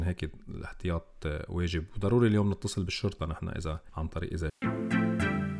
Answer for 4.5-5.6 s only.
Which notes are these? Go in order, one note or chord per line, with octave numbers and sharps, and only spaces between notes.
A2 F3 A3 C4
A2 F3 A3 C4 E5 G5
F2 D3 G3 E5 G5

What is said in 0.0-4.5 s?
هيك الاحتياط واجب. وضروري اليوم نتصل بالشرطة. نحن إذا عن طريق إذا